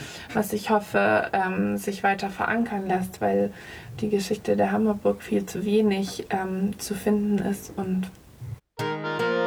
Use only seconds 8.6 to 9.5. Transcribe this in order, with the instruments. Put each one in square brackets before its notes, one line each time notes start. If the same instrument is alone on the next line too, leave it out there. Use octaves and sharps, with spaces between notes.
[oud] D#3 G#3 [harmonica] A#4
[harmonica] F4 A#4
[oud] F3 A#3 [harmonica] F4 A#4